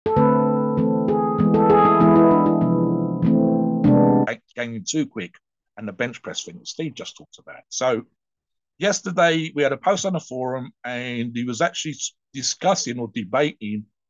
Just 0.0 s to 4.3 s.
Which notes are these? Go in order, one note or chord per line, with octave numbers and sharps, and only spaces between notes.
A4
D3 A3 C4 B4
E3 A3 C4 A4
G#4
E3 G#3 B3
A4
G#4
E4
E3 G#3 B3 E4
E4
D4
E4
C3 F3 B3
E3 A3 C4
C3 G#3 B3 D4